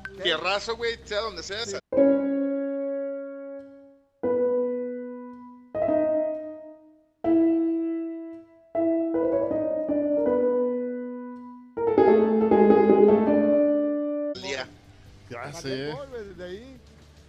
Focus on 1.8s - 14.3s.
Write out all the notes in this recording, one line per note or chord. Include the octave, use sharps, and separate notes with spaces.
C5
C#4 C#5
B3 B4
D#5
E5
D#4 D#5
E4 E5
E4 E5
B4
C5
C#5
D5
D#4 D#5
D4 D5
A#4
B3 B4
A#4
A4
G#4
A3 A4
A4
G#3 G#4
G#3 G#4
G#3 G#4
A3 A4
D4 D5